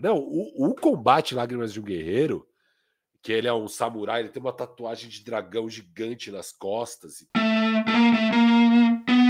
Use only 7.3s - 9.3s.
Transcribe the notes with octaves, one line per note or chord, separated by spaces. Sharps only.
A3
A3
A#3
A3
A#3
B3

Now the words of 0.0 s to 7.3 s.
Não, o, o combate Lágrimas de um Guerreiro, que ele é um samurai, ele tem uma tatuagem de dragão gigante nas costas e